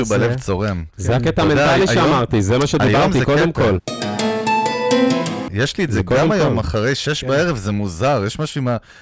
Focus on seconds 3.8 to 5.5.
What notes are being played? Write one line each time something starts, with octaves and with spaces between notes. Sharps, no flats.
D#5
G#2
A3
A5
B4
C4
E3
G#2